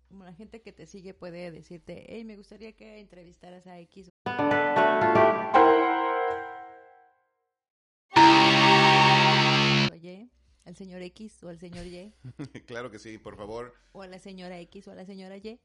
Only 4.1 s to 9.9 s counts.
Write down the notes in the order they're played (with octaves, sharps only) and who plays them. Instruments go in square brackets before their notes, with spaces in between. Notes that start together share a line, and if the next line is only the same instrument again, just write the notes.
[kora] B3
D3
A4 B4
A3 F#4 B4 C#5
F4 A4
A3 E4 G4 B4
[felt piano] E4 A#4 C5 F#5 G5 C6
[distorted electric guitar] C#2 [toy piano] E4 [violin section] G4 A#5 C#6